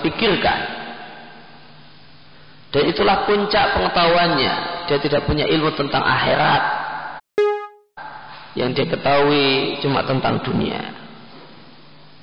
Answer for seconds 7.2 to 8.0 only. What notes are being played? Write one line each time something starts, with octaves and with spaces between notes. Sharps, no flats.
G#4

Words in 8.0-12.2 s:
Yang dia ketahui cuma tentang dunia.